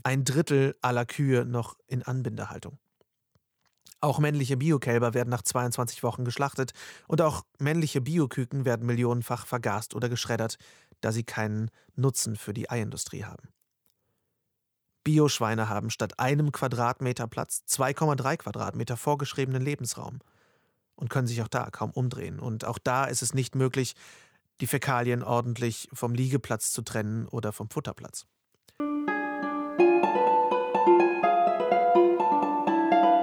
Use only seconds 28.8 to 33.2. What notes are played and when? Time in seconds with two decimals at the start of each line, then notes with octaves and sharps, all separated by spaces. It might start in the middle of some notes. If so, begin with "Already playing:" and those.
Already playing: D4
29.08 G#4
29.42 D4
29.78 F4 G#5
30.03 A5
30.15 B4
30.27 A5
30.51 B4 B5
30.75 A5
30.86 F4
31.00 G#5
31.23 G#4 F5
31.47 E5
31.60 B4
31.71 F5
31.95 F4 B5
32.20 A5
32.32 D4
32.42 A5
32.67 E4 A5
32.92 F5
33.03 B4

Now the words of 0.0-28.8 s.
ein Drittel aller Kühe noch in Anbindehaltung. Auch männliche Biokälber werden nach 22 Wochen geschlachtet und auch männliche Bioküken werden millionenfach vergast oder geschreddert, da sie keinen Nutzen für die Eiindustrie haben. Bioschweine haben statt einem Quadratmeter Platz 2,3 Quadratmeter vorgeschriebenen Lebensraum und können sich auch da kaum umdrehen. Und auch da ist es nicht möglich, die Fäkalien ordentlich vom Liegeplatz zu trennen oder vom Futterplatz.